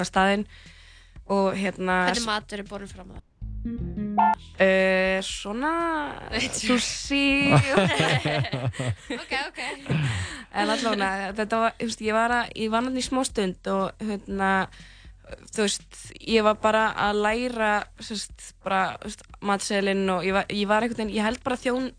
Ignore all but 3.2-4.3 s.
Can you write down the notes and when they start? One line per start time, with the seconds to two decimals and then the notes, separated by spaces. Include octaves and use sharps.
3.41 G#1
3.65 A#3
3.78 C2 F3
3.97 G#3
4.17 F5 A5